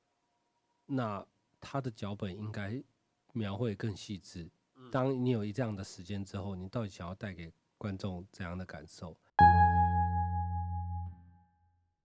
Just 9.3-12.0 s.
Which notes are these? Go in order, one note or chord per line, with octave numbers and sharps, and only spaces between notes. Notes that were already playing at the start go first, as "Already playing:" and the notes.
F2 G#5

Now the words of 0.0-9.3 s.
那他的脚本应该描绘更细致。嗯。当你有一这样的时间之后，你到底想要带给观众怎样的感受？